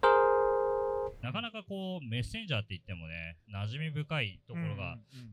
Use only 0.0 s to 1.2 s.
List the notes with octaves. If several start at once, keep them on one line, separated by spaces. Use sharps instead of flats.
G#4 A#4 C5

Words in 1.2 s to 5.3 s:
なかなかこう、メッセンジャーって言ってもね、馴染み深いところがうんうんうん。